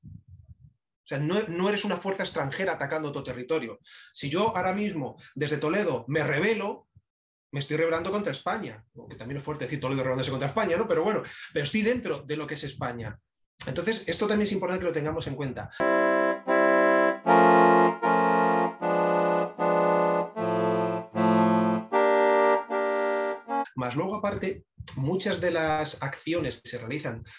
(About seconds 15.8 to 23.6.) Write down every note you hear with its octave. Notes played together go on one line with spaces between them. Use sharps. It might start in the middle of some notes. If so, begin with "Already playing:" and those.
Already playing: G3 C4 E4
G3 C4 E4
F3 A3 C#4 F4 A#4
F3 A3 C#4 F4 A#4
F3 G#3 B3 D4
F3 G#3 B3 D4
A2 F3 A3
A2 F3 A3
A#3 D4 G4 A#4
A#3 D4 G4 A#4
A#3 C#4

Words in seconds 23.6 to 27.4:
Más luego, aparte, muchas de las acciones que se realizan